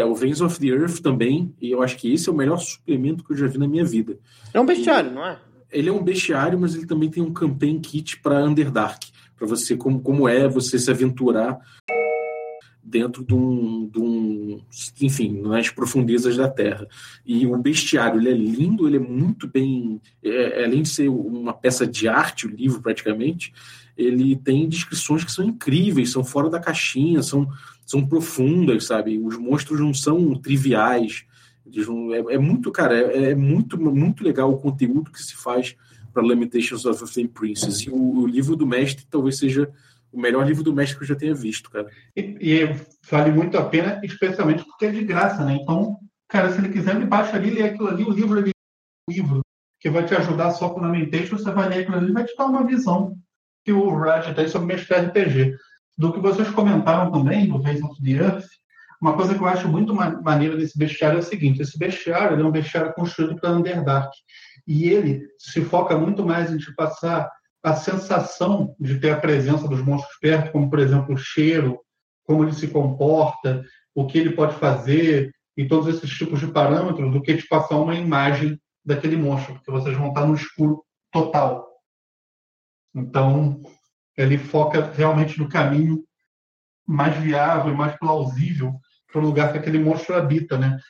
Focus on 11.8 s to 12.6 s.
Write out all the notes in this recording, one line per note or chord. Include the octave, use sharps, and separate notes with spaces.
A#4 D#5 F#5 C#7 E7